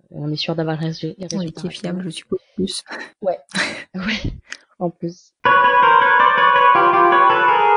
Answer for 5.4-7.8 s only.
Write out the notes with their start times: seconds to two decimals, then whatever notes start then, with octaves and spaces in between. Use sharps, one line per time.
5.45 B4 C#5
5.64 B4 C#5
5.83 A#4 C5
6.01 B4 C#5
6.19 C5 D5
6.38 B4 C#5
6.56 B4 C#5
6.75 F4 G4
6.93 F4 G4
7.12 B4 C#5
7.30 A4 B4
7.48 G#4 A#4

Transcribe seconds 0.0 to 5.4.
on est sûr d'avoir les résu- les résultats. Oui, qui est fiable, je suppose, plus. Ouais, en plus.